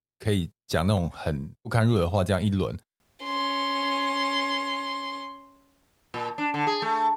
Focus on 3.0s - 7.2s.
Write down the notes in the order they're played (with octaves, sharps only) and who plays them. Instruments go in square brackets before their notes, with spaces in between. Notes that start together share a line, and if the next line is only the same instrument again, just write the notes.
[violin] C#4 C6
[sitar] A#2
D4
D3
G#4
A3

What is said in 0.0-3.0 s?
可以讲那种很不堪入耳的话，这样一轮。